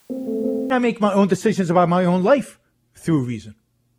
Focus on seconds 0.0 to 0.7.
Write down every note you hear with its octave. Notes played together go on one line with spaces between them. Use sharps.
C4
A3
C4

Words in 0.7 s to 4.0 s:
I make my own decisions about my own life through reason?